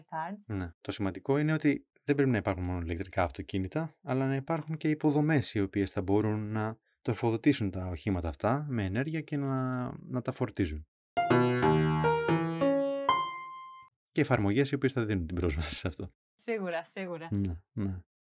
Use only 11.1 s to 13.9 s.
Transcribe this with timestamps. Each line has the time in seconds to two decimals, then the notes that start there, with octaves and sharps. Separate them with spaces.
11.17 F5
11.30 B2
11.62 D#2
12.04 A#4
12.28 E3
12.61 C#4
13.09 C6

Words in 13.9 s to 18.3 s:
Και εφαρμογές οι οποίες θα δίνουν την πρόσβαση σε αυτό. Σίγουρα, σίγουρα. Ναι, ναι.